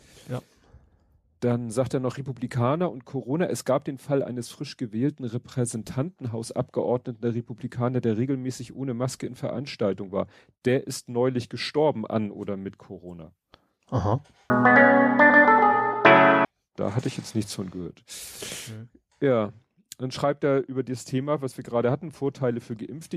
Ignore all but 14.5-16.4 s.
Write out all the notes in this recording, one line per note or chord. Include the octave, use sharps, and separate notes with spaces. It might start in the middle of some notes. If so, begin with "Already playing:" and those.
Already playing: B2 G#3
B3
C#4
D4
D4
A4
G#4
C#3 F#3 A3 E4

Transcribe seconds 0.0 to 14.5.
Ja. Dann sagt er noch Republikaner und Corona. Es gab den Fall eines frisch gewählten Repräsentantenhausabgeordneten der Republikaner, der regelmäßig ohne Maske in Veranstaltung war. Der ist neulich gestorben an oder mit Corona. Aha.